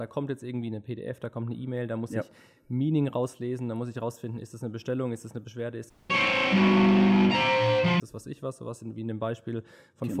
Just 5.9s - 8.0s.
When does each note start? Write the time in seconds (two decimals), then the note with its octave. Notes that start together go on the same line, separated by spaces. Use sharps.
6.11 C4 C#5
6.52 G2 B2
7.31 C5 A#5
7.84 F3